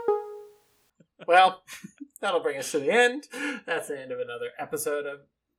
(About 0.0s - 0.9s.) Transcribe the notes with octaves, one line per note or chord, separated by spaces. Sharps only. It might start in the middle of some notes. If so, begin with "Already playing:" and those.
Already playing: A#4
G#4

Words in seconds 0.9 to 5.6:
well, that'll bring us to the end. That's the end of another episode of